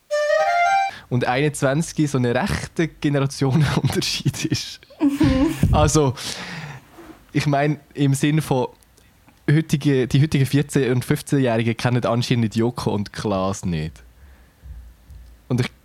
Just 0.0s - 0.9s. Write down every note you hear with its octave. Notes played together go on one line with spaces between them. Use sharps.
D5
D#5
G5
F5
G5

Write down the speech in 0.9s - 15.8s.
und 21 so eine rechte Generationenunterschied ist. also, ich meine, im Sinn von heutige, die heutigen 14- und 15-Jährigen kennen anscheinend Joko und Klaas nicht. Und ich